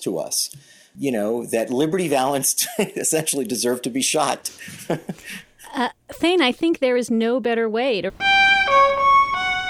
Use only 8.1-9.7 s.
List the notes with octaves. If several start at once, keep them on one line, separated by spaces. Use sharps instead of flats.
G5
C#5
C#6
F#5